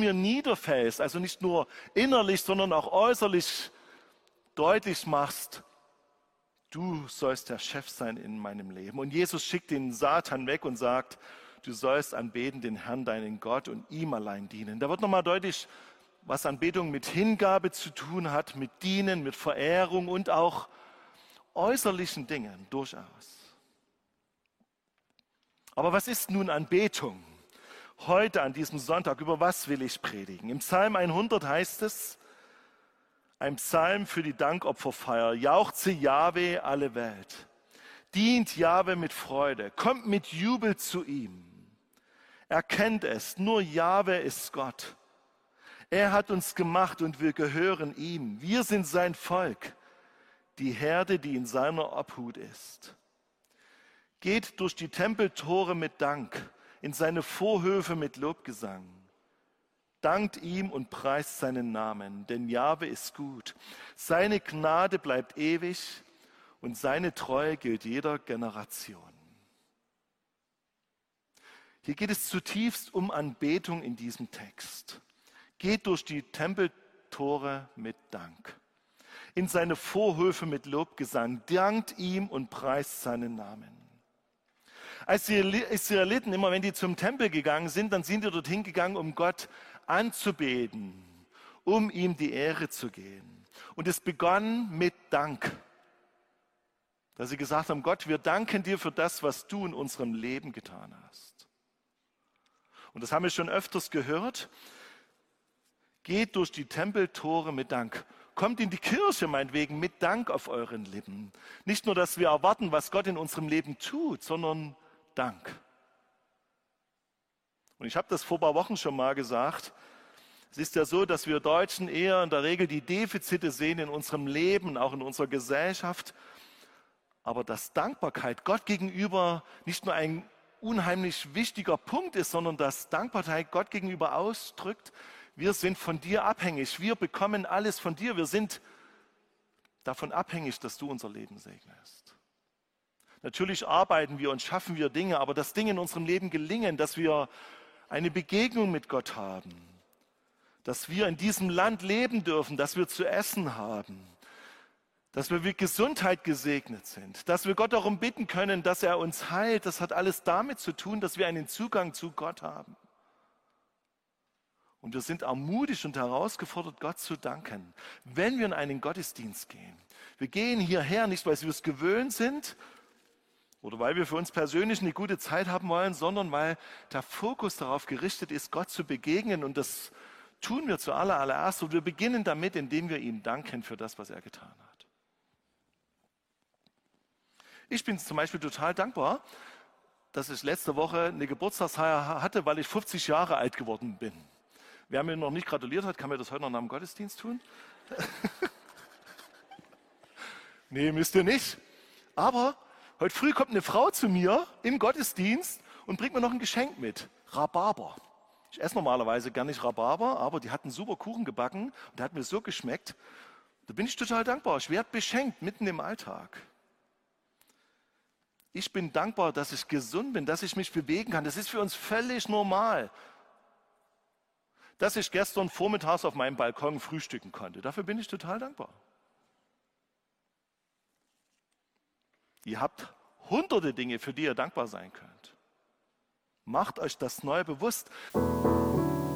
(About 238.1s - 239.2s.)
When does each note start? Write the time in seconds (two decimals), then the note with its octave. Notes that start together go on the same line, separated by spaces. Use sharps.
238.14 E2 B2 A3 E4 B4
238.44 E2 B2 A3 E4 B4
238.73 D3 F#3 C#4 E4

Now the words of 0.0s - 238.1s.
mir niederfällst. Also nicht nur innerlich, sondern auch äußerlich deutlich machst, du sollst der Chef sein in meinem Leben. Und Jesus schickt den Satan weg und sagt, du sollst anbeten den Herrn, deinen Gott und ihm allein dienen. Da wird nochmal deutlich, was Anbetung mit Hingabe zu tun hat, mit Dienen, mit Verehrung und auch äußerlichen Dingen durchaus. Aber was ist nun Anbetung? Heute an diesem Sonntag, über was will ich predigen? Im Psalm 100 heißt es, ein Psalm für die Dankopferfeier. Jauchze Jahwe alle Welt. Dient Jahwe mit Freude. Kommt mit Jubel zu ihm. Erkennt es, nur Jahwe ist Gott. Er hat uns gemacht und wir gehören ihm. Wir sind sein Volk, die Herde, die in seiner Obhut ist. Geht durch die Tempeltore mit Dank, in seine Vorhöfe mit Lobgesang. Dankt ihm und preist seinen Namen, denn Jahwe ist gut. Seine Gnade bleibt ewig und seine Treue gilt jeder Generation. Hier geht es zutiefst um Anbetung in diesem Text. Geht durch die Tempeltore mit Dank, in seine Vorhöfe mit Lobgesang, dankt ihm und preist seinen Namen. Als die Israeliten, immer wenn die zum Tempel gegangen sind, dann sind die dorthin gegangen, um Gott anzubeten, um ihm die Ehre zu geben. Und es begann mit Dank. Dass sie gesagt haben, Gott, wir danken dir für das, was du in unserem Leben getan hast. Und das haben wir schon öfters gehört. Geht durch die Tempeltore mit Dank. Kommt in die Kirche meinetwegen mit Dank auf euren Lippen. Nicht nur, dass wir erwarten, was Gott in unserem Leben tut, sondern Dank. Und ich habe das vor ein paar Wochen schon mal gesagt. Es ist ja so, dass wir Deutschen eher in der Regel die Defizite sehen in unserem Leben, auch in unserer Gesellschaft. Aber dass Dankbarkeit Gott gegenüber nicht nur ein unheimlich wichtiger Punkt ist, sondern dass Dankbarkeit Gott gegenüber ausdrückt, wir sind von dir abhängig, wir bekommen alles von dir, wir sind davon abhängig, dass du unser Leben segnest. Natürlich arbeiten wir und schaffen wir Dinge, aber dass Dinge in unserem Leben gelingen, dass wir eine Begegnung mit Gott haben, dass wir in diesem Land leben dürfen, dass wir zu essen haben, dass wir mit Gesundheit gesegnet sind, dass wir Gott darum bitten können, dass er uns heilt. Das hat alles damit zu tun, dass wir einen Zugang zu Gott haben. Und wir sind ermutigt und herausgefordert, Gott zu danken, wenn wir in einen Gottesdienst gehen. Wir gehen hierher nicht, weil wir es gewöhnt sind, oder weil wir für uns persönlich eine gute Zeit haben wollen, sondern weil der Fokus darauf gerichtet ist, Gott zu begegnen. Und das tun wir zuallererst. Und wir beginnen damit, indem wir ihm danken für das, was er getan hat. Ich bin zum Beispiel total dankbar, dass ich letzte Woche eine Geburtstagsfeier hatte, weil ich 50 Jahre alt geworden bin. Wer mir noch nicht gratuliert hat, kann mir das heute noch nach dem Gottesdienst tun. nee, müsst ihr nicht. Aber Heute früh kommt eine Frau zu mir im Gottesdienst und bringt mir noch ein Geschenk mit. Rhabarber. Ich esse normalerweise gar nicht Rhabarber, aber die hat einen super Kuchen gebacken und der hat mir so geschmeckt. Da bin ich total dankbar. Ich werde beschenkt mitten im Alltag. Ich bin dankbar, dass ich gesund bin, dass ich mich bewegen kann. Das ist für uns völlig normal. Dass ich gestern vormittags auf meinem Balkon frühstücken konnte. Dafür bin ich total dankbar. Ihr habt hunderte Dinge, für die ihr dankbar sein könnt. Macht euch das neu bewusst.